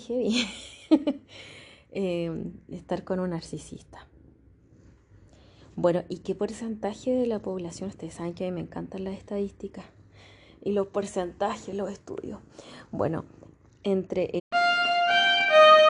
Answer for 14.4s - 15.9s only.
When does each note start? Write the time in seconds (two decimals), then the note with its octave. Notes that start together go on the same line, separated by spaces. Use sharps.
14.54 F5
15.09 G5
15.51 D#5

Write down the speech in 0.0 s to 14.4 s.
heavy em, estar con un narcisista. Bueno, ¿y qué porcentaje de la población? Ustedes saben que a mí me encantan las estadísticas y los porcentajes, los estudios. Bueno, entre